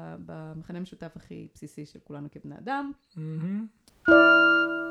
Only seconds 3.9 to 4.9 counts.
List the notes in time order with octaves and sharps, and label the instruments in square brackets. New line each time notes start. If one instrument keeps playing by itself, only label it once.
[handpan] E4 D5 [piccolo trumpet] F6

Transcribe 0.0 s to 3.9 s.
במכנה המשותף הכי בסיסי של כולנו כבני אדם, מהמם.